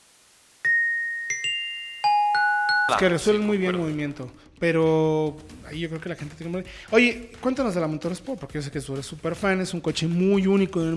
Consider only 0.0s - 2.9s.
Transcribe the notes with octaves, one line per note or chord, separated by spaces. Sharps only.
A#6
C7
F7
G#5
F#6
F#6